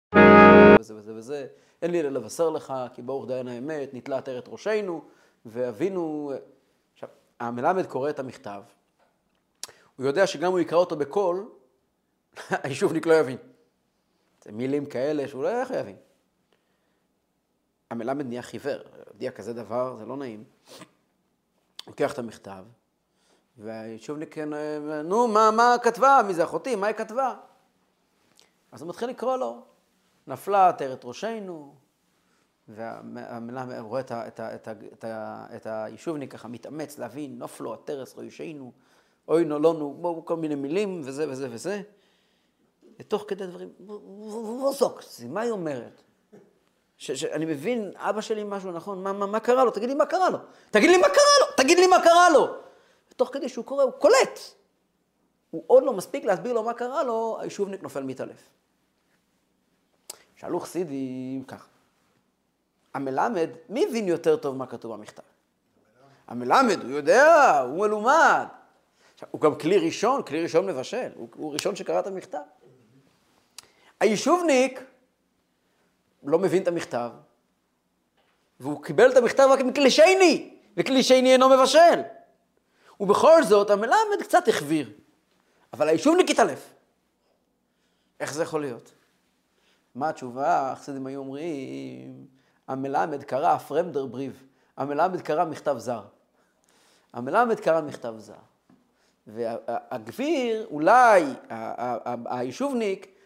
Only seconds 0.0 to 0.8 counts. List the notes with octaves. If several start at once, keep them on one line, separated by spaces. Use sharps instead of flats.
F#2 D#3 G#3 G#4